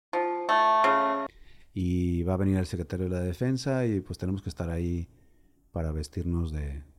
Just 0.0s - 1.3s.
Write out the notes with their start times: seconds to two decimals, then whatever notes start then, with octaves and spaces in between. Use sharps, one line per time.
0.13 F3
0.49 A3
0.84 C#3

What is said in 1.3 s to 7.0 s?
Y va a venir el secretario de la Defensa y pues tenemos que estar ahí para vestirnos de,